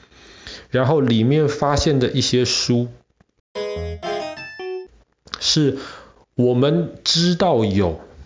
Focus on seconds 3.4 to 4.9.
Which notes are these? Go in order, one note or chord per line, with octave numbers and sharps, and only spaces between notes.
G#3 B4
E2
F3 G#3 E5 G5
D#4
A5
F#4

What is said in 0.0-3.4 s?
然后里面发现的一些书，